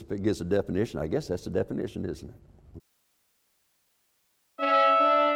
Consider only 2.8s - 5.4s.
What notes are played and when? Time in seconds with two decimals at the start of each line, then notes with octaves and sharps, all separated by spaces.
4.59 C#4 E5
5.00 D4